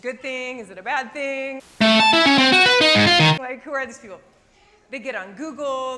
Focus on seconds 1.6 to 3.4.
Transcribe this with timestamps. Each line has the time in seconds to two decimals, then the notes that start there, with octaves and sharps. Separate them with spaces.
1.81 A3
2.00 A5
2.13 E4
2.26 C#4
2.38 C4
2.52 F#4
2.66 B4
2.81 D#4
2.95 G#2
3.07 F4
3.20 D#3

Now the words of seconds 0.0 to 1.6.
a good thing? Is it a bad thing?